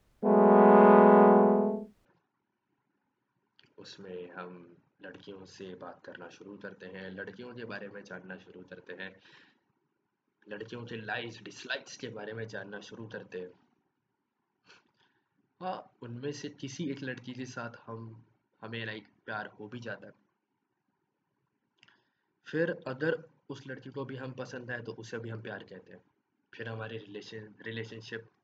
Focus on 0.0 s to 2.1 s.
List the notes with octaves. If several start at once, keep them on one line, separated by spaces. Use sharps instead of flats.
F#3 G#3 A3 B3